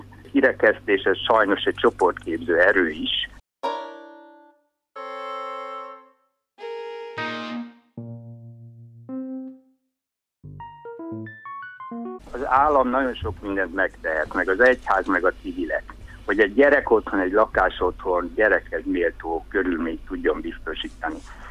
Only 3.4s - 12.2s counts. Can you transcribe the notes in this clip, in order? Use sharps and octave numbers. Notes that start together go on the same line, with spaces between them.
D4 E4 A#4 C#5
C4 A4 C5 C#5
G#4 A#4
A#2 D#4
A#2
C4
G1
A#5
A#4
E4
A2
A6
C#6
F#6
C6
A#3
F#4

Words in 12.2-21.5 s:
Az állam nagyon sok mindent megtehet, meg az egyház, meg a civilek, hogy egy gyerek otthon, egy lakás otthon gyerekhez méltó körülményt tudjon biztosítani.